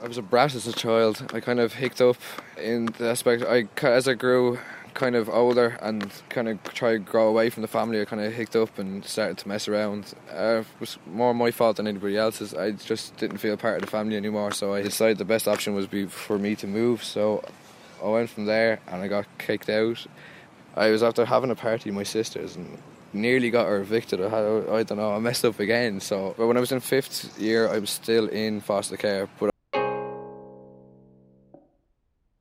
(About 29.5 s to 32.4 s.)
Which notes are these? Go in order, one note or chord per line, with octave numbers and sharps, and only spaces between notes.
C2 C4 G#4 C#5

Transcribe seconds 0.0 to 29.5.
I was a brat as a child. I kind of hicked up in the aspect. I as I grew kind of older and kind of tried to grow away from the family. I kind of hicked up and started to mess around. Uh, it was more my fault than anybody else's. I just didn't feel part of the family anymore. So I decided the best option was be for me to move. So I went from there and I got kicked out. I was after having a party with my sisters and nearly got her evicted. I, had, I don't know, I messed up again. So, but when I was in fifth year, I was still in foster care, but